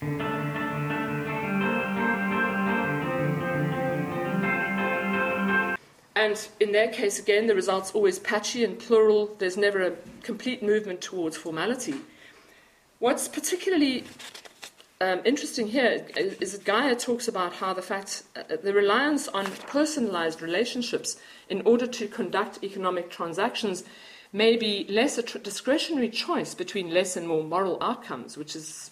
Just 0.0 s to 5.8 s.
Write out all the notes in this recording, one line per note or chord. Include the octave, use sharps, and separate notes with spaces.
D3
A3 D4 A4
D3
A3 D4 A4
D3
A3 D4 A4
D3
A3 D4 A4
G3
A#3 D4 A4 C5
G3
A#3 D4 A4 C5
G3
A#3 D4 A4 C5
G3
A#3 D4 A4 C5
D3
F3 C4
D3
F3 C4
D3
F3 C4
D3
F3 C4
G3
C4 F4 A4 C5
G3
C4 F4 A4 C5
G3
C4 F4 A4 C5
G3
C4 F4 A4 C5